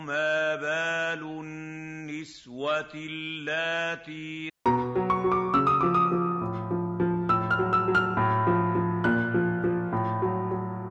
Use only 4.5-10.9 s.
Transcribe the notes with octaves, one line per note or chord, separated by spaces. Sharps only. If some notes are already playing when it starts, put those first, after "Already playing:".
B2 A#5
F#3
C#6
F#3
D6
C#3 E6
D#6
F3 D6
D#6
F3
A2
F3
F3
A2 E6
F6
F#3
E6
F#3
F6
A2
F3
F3
A#2 F#6
F3
F3
A2
F#3
F#3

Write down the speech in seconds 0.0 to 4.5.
ما بال النسوه اللاتي